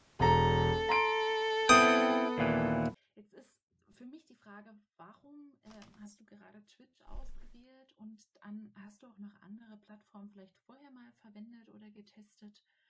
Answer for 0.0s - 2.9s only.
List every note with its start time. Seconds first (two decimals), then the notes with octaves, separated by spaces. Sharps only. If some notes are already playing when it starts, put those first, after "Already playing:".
0.20 E1 A4 A#5
0.89 A#5 C6 D7
1.69 B3 C4 E4 G5 D#6
2.38 D#2 A#2 E3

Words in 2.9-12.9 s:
Jetzt ist für mich die Frage, warum äh, hast du gerade Twitch ausgewählt und dann hast du auch noch andere Plattformen vielleicht vorher mal verwendet oder getestet?